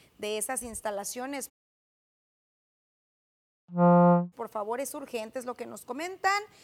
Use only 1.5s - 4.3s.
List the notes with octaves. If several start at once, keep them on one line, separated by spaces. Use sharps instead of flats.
F3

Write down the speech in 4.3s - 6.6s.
Por favor, es urgente, es lo que nos comentan.